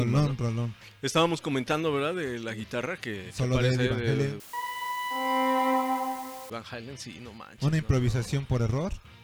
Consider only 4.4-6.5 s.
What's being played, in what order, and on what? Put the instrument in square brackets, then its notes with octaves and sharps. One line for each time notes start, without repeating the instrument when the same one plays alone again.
[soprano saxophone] B5
[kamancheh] C4